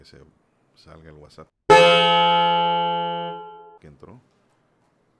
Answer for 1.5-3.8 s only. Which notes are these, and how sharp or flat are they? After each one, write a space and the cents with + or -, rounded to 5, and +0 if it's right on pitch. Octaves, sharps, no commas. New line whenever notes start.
F3 -30 A4 -45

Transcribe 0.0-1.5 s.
se salga el WhatsApp